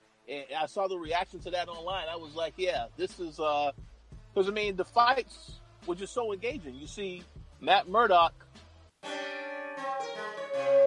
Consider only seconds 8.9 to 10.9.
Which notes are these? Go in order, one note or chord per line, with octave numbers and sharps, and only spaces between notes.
G3 C#4 D4
C4
A#4
G#3
C#5
C3 C#5